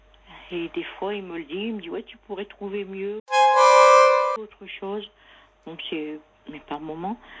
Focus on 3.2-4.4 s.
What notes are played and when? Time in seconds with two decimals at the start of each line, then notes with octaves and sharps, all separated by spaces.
3.30 C5 G#5
3.54 B4 C5 D5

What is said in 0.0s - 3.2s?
Et des fois, il me le dit, il me dit ouais, tu pourrais trouver mieux,